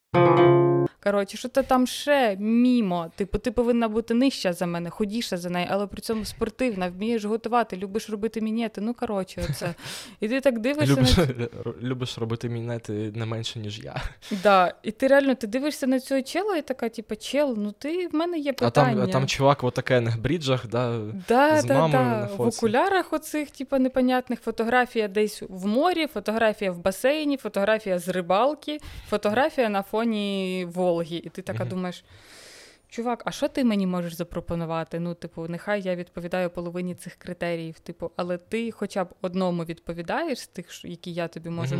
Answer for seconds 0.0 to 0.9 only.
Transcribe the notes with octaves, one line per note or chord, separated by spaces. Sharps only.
C#3 F3
E3
F3
C#3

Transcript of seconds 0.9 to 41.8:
Коротше, що то там ще мімо. Типу, ти повинна бути нижча за мене, худіша за неї, але при цьому спортивна, вмієш готувати, любиш робити мінети. Ну, коротше, оце. І ти так дивишся любиш, на любиш робити мінети не менше, ніж я. Да. І ти реально ти дивишся на цього чела і така, типу, чел, ну ти в мене є питання. А там, там чувак в отакених бріджах, да, да, з да, мамою да. на в окулярах оцих, типу, непонятних, фотографія десь в морі, фотографія в басейні, фотографія з рибалки, фотографія на фоні Волги. І ти така думаєш. Чувак, а що ти мені можеш запропонувати? Ну, типу, нехай я відповідаю половині цих критеріїв, типу, але ти хоча б одному відповідаєш з тих, які я тобі можу uh-huh.